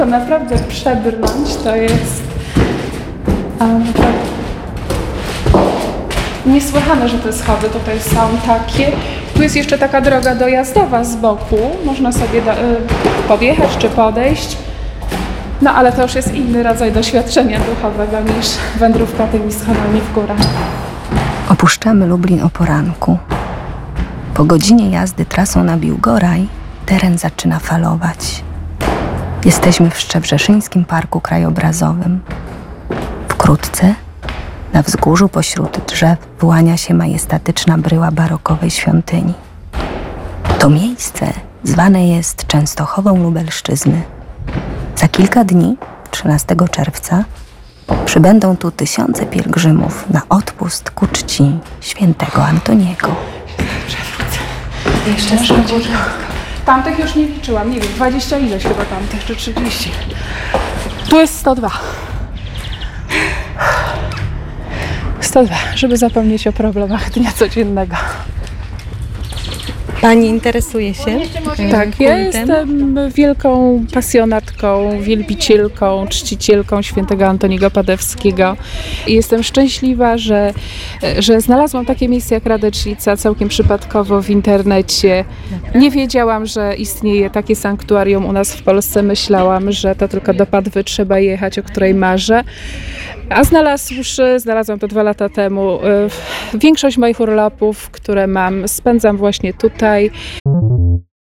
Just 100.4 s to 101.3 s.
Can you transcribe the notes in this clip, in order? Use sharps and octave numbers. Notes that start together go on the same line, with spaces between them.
C#3
F3
A2
B2
F2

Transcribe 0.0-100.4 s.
naprawdę przebrnąć to jest um, tak niesłychane, że te schody tutaj są takie. Tu jest jeszcze taka droga dojazdowa z boku, można sobie do, y, podjechać czy podejść. No ale to już jest inny rodzaj doświadczenia duchowego niż wędrówka tymi schodami w górę. Opuszczamy Lublin o poranku. Po godzinie jazdy trasą na Biłgoraj teren zaczyna falować. Jesteśmy w Szczebrzeszyńskim Parku Krajobrazowym. Wkrótce na wzgórzu pośród drzew wyłania się majestatyczna bryła barokowej świątyni. To miejsce zwane jest Częstochową Lubelszczyzny. Za kilka dni, 13 czerwca, przybędą tu tysiące pielgrzymów na odpust ku czci świętego Antoniego. Jeszcze Tamtych już nie liczyłam, nie wiem, 20 ileś chyba tamtych, czy 30. Tu jest 102. 102, żeby zapomnieć o problemach dnia codziennego. Pani interesuje się? Tak, ja jestem wielką pasjonatką, wielbicielką, czcicielką świętego Antoniego Padewskiego. I jestem szczęśliwa, że, że znalazłam takie miejsce jak Radecznica całkiem przypadkowo w internecie. Nie wiedziałam, że istnieje takie sanktuarium u nas w Polsce. Myślałam, że to tylko do Padwy trzeba jechać, o której marzę. A znalazłszy, znalazłam to dwa lata temu, y, większość moich urlopów, które mam, spędzam właśnie tutaj.